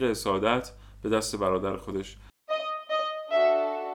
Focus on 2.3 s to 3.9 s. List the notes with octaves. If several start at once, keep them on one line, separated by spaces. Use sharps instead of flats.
D#5
D#5
D4 F#4 A4 E5